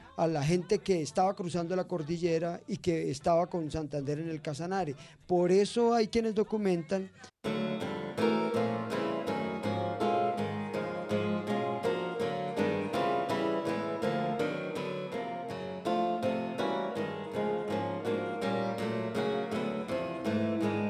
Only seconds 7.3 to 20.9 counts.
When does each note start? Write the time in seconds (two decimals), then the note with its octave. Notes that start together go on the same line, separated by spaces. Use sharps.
7.44 D#2 D3 F#3 A3
7.80 F2 D3 G3
8.18 E3 A3 C#4 F#4 A#4
8.54 A#2 F3 A3 C#4 F4
8.90 C#3 E3 G3 C4 E4
9.27 F#2 D#3 F#3 A3 C#4
9.63 G#2 F3 A#3 C#4 F#4
10.00 B2 G#3 C#4 F4 A4
10.37 G#2 D#3 G#3
10.74 D#2 C#3 F3 G#3
11.09 G#2 F3 G#3
11.47 B2 G#3 C#4 F4
11.83 F3 A#3 D4 F#4 A#4
12.20 D3 F#3 A#3
12.57 G2 D#3 G#3 B3 D4
12.93 C#3 E3 G3 C4 F4
13.29 C#3 E3 G3 B3 E4
13.65 A2 E3 G#3 B3
14.02 D2 D3 F3 A#3
14.39 D#3 F#3 B3 D4
14.75 D3 F#3 B3
15.12 C3 F3 A#3
15.48 F#2 C#3 F#3
15.85 F3 A3 D4 F4
16.23 C3 F3 A3
16.58 E3 G3 A#3 C#4 F#4
16.95 G2 D#3 G#3
17.32 D2 C#3 F3 G#3
17.68 G#2 F3 A#3 C#4
18.05 G#2 F3 A#3 D4 F#4
18.41 A#2 G3 A#3 C#4
18.78 A#2 F#3 A3
19.15 C#3 F#3 A#3 C#4 F#4
19.51 D2 D3 F#3 B3
19.88 E2 C3 F3
20.25 G#2 E3 A3
20.61 G#2 D#3 G#3 B3 D4